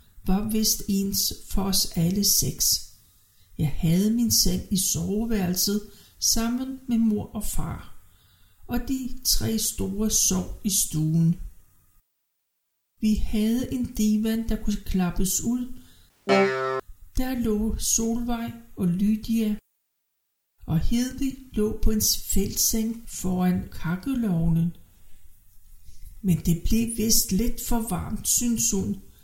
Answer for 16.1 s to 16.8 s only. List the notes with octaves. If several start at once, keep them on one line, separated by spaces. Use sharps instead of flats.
C3 G3